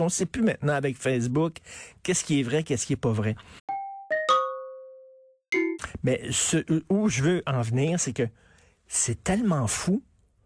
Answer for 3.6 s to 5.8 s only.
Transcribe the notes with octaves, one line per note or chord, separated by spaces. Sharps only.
G5
D#5 A#6
C5 C#6 D#6
E4 F#4 C7 C#7